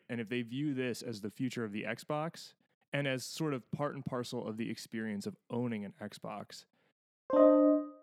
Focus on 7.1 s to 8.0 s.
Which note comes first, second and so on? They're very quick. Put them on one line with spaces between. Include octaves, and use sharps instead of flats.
C5 D4 D#5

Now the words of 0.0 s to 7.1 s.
And if they view this as the future of the Xbox and as sort of part and parcel of the experience of owning an Xbox,